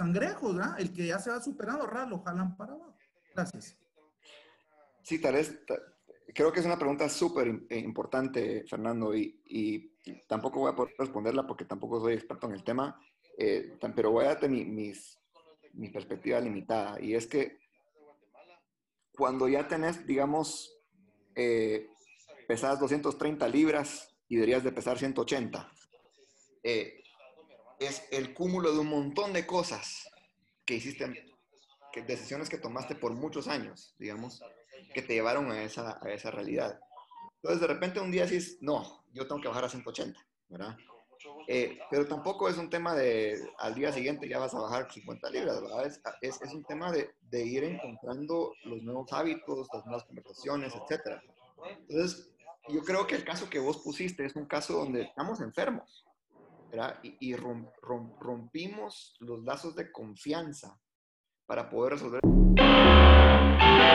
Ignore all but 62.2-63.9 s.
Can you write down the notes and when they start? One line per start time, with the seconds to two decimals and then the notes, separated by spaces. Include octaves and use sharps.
62.24 D1
62.59 G#3 C#4 C5
62.85 D2
63.61 D#3 G4 A5
63.78 C4 B4 E5